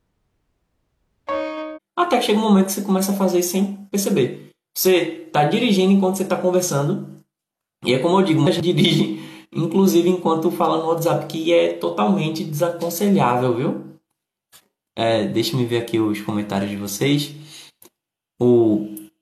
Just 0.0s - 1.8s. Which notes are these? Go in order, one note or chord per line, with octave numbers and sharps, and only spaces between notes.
D#4 C#5